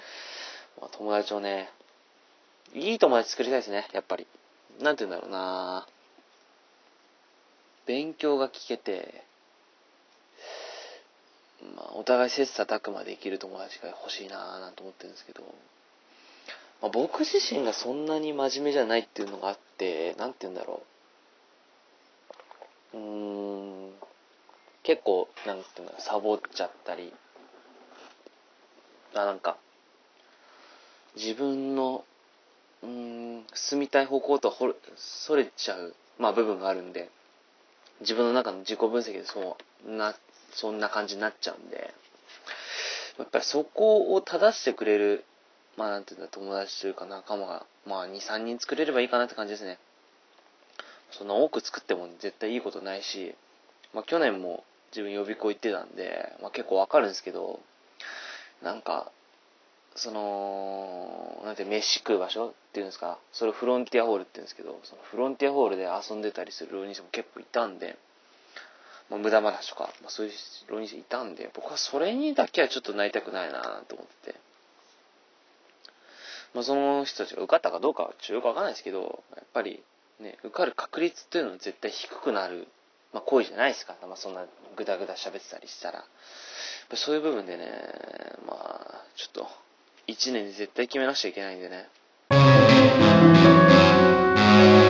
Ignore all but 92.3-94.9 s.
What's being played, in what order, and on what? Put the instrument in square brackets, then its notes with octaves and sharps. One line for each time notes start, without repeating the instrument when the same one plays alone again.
[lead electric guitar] C#3 [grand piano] C#5
[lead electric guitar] C3
[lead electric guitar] A2 [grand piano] C4
[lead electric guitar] C3
[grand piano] C4
[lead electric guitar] G#2 [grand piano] E3
[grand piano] E3
[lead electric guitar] F#2
[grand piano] C#5
[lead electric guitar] F#2 [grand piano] C4
[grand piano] F#4
F#4
[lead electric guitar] G#2 [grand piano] F#4
[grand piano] C#5